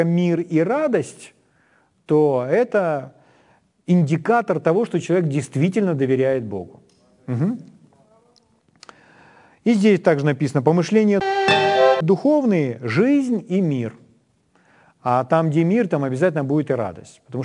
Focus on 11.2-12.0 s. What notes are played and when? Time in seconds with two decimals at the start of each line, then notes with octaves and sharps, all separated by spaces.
11.21 G4
11.48 D#5 A5
11.76 C5 E5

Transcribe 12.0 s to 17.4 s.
духовные– жизнь и мир. А там, где мир, там обязательно будет и радость, потому